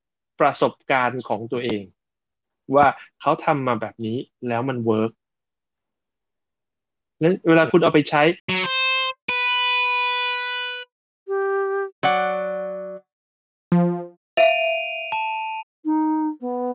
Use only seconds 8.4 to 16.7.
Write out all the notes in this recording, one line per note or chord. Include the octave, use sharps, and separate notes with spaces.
F#3
C5
B4
G4
F#3 D5 F#5
F3
E5 F5 D7 D#7 F7
A5
D#4
B3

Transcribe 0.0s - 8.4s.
ประสบการณ์ของตัวเองว่าเขาทำมาแบบนี้แล้วมันเวิร์กนั้นเวลาคุณเอาไปใช้